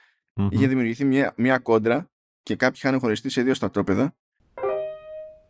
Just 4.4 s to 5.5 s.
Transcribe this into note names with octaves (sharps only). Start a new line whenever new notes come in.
C5
G4
D#5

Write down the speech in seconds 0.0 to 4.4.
Μμμ. Είχε δημιουργηθεί μια, μια κόντρα και κάποιοι είχαν χωριστεί σε δύο στρατόπεδα.